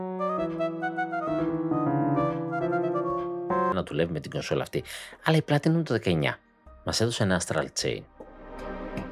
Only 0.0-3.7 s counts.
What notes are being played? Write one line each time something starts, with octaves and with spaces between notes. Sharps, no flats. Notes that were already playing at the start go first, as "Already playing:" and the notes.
Already playing: F#3
D5
D#5
E3 E5
E5
F#5
F#5
F5
D#5
D#3 E5
E3
D#3
D3 D#5
C#3
D3
E3 D5
F5
F3 E5
F5
E5
D5
C#5
F#3 C5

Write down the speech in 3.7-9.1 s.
να δουλεύει με την κονσόλα αυτή. Αλλά η Platinum το 19 μας έδωσε ένα Astral Chain.